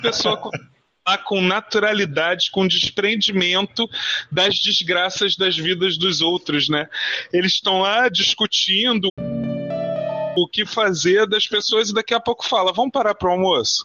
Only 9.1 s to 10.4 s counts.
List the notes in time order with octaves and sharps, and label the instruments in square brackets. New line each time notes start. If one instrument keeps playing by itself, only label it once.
[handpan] C#3 F3 A#3 [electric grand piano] D5
[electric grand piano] D5
E5
E5
D#5
A5